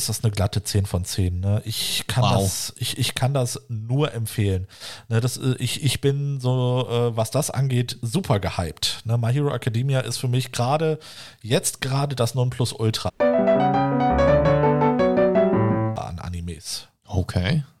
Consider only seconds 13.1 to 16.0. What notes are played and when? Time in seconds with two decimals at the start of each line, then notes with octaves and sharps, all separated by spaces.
13.20 B3 D5
13.33 E5
13.38 G3
13.47 E5
13.55 C#3 F#5
13.74 C#3 G5
13.92 B3
14.00 F#5
14.10 C#2
14.18 C#5
14.27 D3 D5
14.45 D3 C#5
14.63 B3 A4
14.81 B3 A4
14.99 F#3 C#5
15.17 F#3 D5
15.35 G3 E5
15.53 A2
15.70 A2